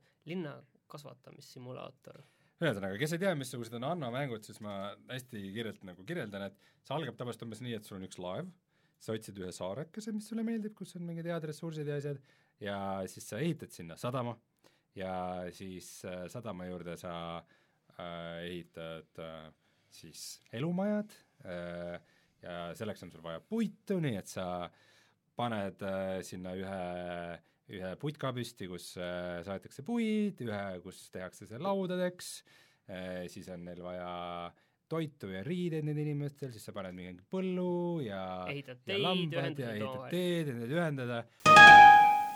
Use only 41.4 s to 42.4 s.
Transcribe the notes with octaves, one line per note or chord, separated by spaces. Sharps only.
D#5
G#5
G5